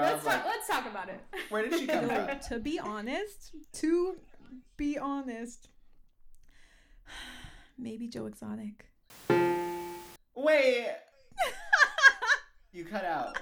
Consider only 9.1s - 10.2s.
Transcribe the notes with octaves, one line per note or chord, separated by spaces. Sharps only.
F3